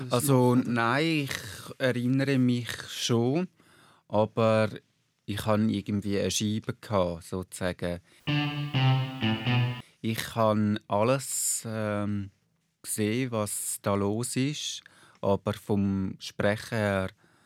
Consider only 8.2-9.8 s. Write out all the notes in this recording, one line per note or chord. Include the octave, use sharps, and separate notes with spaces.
D3
C3
A2
B2